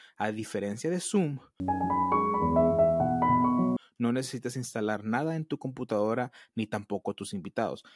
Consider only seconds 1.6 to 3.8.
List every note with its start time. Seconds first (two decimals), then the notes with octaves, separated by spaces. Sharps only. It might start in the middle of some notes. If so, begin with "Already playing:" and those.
Already playing: F#2
1.68 G#5
1.81 F#3 G#5
1.90 B5
2.12 G#3 C#6
2.34 B5
2.41 E2
2.56 E5
2.71 E2
2.79 E5
3.00 B2 F#5
3.22 B5
3.29 B2
3.44 C#6
3.58 F#3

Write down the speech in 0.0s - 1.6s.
A diferencia de Zoom,